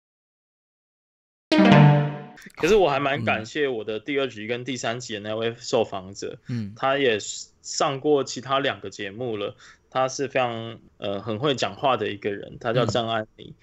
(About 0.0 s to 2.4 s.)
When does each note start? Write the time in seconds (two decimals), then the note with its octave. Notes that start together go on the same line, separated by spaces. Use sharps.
1.52 D#4
1.58 G3
1.65 A#3
1.72 D3